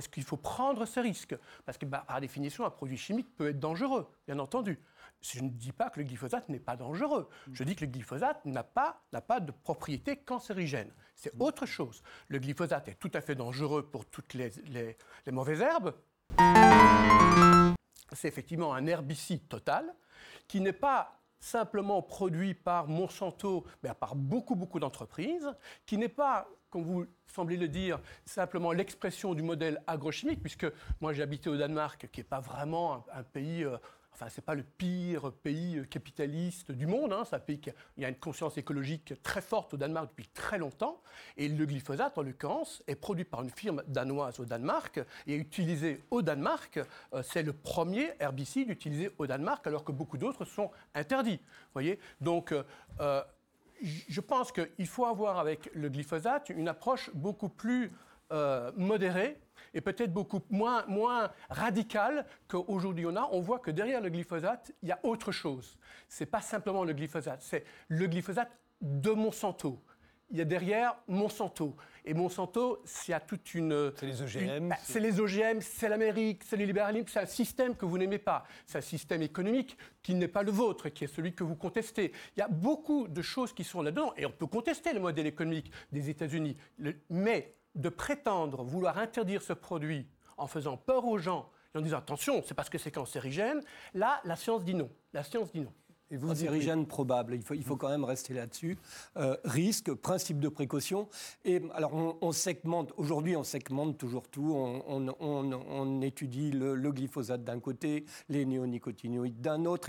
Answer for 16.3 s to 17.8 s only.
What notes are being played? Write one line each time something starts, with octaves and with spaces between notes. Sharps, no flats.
F3 A#5
A3 A5
G5
G#2 A#5
B5
A3
G#2
C6
F3 C#6
D6
F3
E6
E6